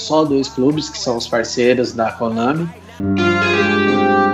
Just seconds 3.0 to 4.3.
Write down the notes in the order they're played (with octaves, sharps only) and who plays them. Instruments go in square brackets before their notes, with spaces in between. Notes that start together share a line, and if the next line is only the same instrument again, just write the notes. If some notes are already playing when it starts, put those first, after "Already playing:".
Already playing: [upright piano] G2
[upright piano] F3 [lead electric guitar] F4
[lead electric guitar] G#4
[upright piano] G#3 [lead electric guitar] G4
[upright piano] C4 [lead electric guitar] G4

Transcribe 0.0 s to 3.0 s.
só dois clubes que são os parceiros da Konami,